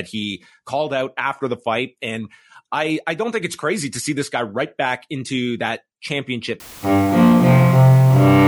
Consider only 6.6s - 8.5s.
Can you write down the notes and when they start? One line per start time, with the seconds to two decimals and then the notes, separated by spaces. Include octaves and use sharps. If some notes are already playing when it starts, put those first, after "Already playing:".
6.83 G2
7.12 F3 A#3
7.40 C3 F3
7.69 C3
8.12 G2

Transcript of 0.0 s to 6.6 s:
he called out after the fight. And I, I don't think it's crazy to see this guy right back into that championship